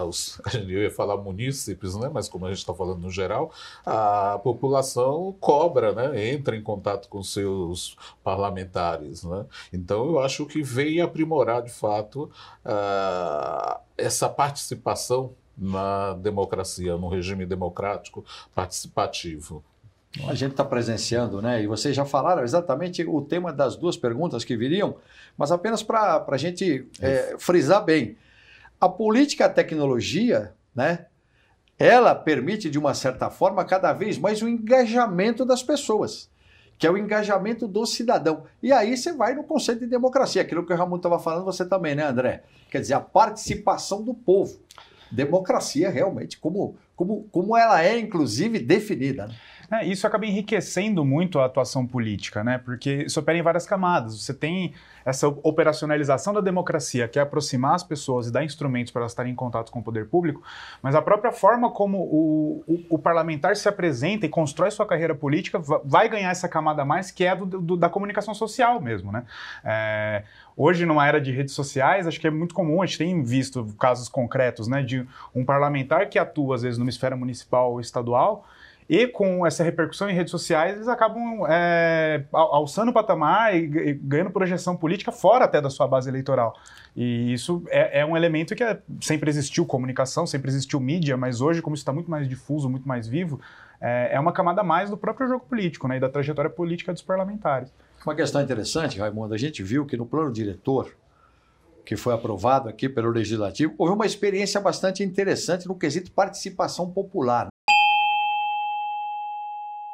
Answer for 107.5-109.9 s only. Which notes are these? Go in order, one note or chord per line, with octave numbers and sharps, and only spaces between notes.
G#5 E7 G7